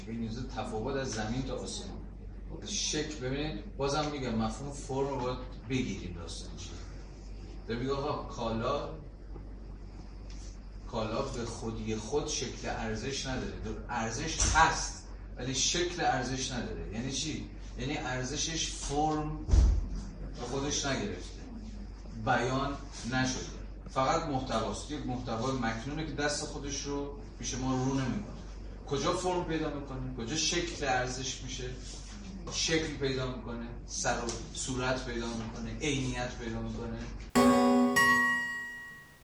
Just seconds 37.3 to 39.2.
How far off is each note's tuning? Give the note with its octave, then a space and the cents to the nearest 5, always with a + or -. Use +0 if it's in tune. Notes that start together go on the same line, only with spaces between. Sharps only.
B3 +0 G4 +40 C#5 +0
A#5 +35 C#6 +0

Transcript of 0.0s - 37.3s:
ببینید تفاوت از زمین تا آسمان. شکل ببینید. بازم میگم مفهوم فرم رو باید بگیریم داستانش داره میگه آقا کالا کالا به خودی خود شکل ارزش نداره. ارزش هست ولی شکل ارزش نداره. یعنی چی؟ یعنی ارزشش فرم به خودش نگرفته. بیان نشده. فقط محتواست. یک محتوای مکنونه که دست خودش رو پیش ما رو نمی‌کنه. کجا فرم پیدا می‌کنه؟ کجا شکل ارزش میشه؟ شکل پیدا می‌کنه سر و صورت پیدا می‌کنه عینیت پیدا می‌کنه.